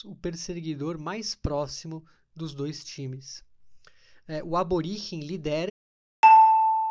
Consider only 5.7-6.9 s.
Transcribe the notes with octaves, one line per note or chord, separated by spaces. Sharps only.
A5